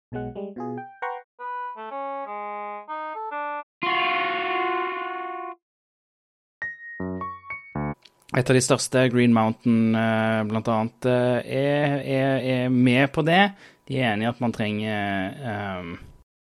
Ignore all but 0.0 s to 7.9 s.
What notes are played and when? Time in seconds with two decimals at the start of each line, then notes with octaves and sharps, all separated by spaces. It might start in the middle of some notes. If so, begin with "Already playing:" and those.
0.12 B1 B2 F#3 G#3 F#5
0.35 G3 G#3
0.56 B2 F4 G#4
0.78 G5
1.02 B4 F#5 G5 A#5 C6 C#6
1.39 B4
1.77 A3
1.91 C#4
2.26 G#3
2.88 D#4
3.15 A4
3.31 D4
3.83 F4 F#4
6.62 A#6
7.00 F#2
7.21 C#6
7.50 C#7
7.75 D2